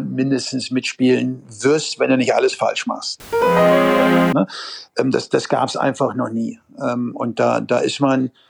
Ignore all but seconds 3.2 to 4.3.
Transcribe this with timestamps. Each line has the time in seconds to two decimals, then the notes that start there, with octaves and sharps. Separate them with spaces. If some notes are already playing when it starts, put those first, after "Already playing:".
3.32 A#4
3.42 F3 G#3 C4 B4
3.57 D#5
3.71 C#5
3.99 C5